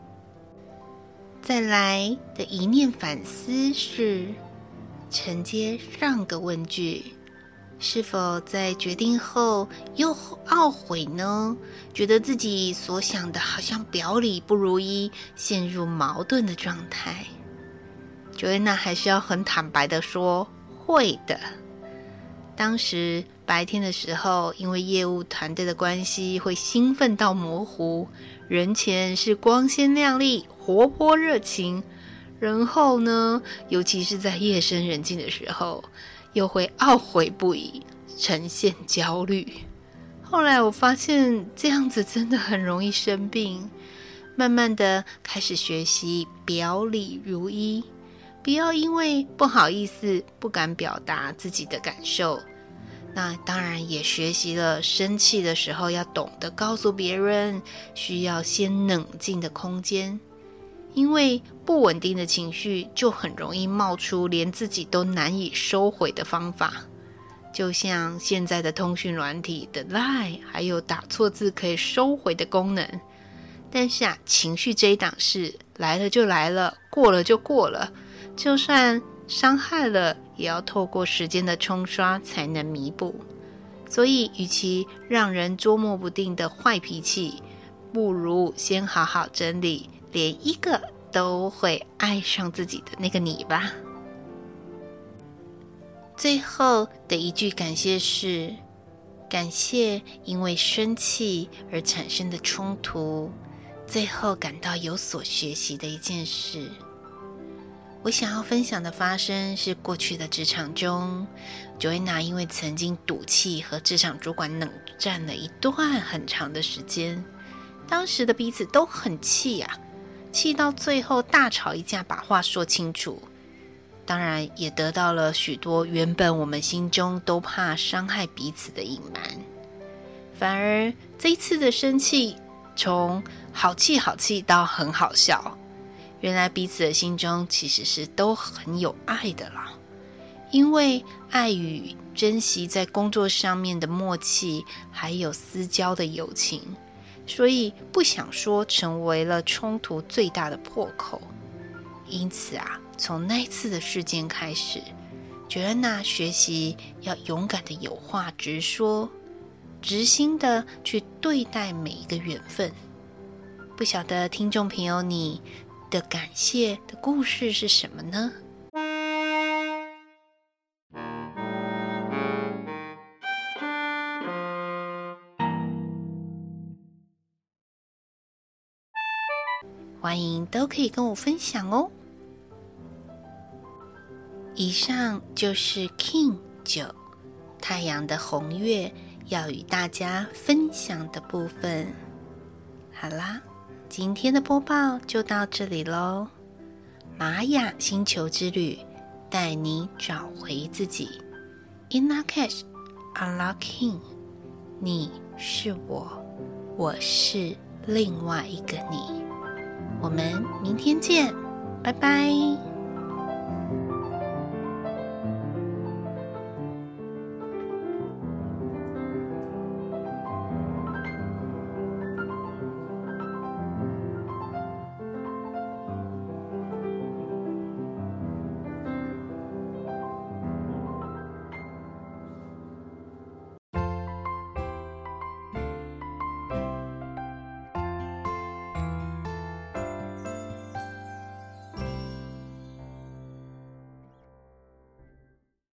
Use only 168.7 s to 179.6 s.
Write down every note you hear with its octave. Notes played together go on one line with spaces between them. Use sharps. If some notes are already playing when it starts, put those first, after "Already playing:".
D#4
D#2 A#2
A2 G3 D#4
C#3
D#3
G5
D4
F3
G2 E3 A#3 A#5
A5
D5
B5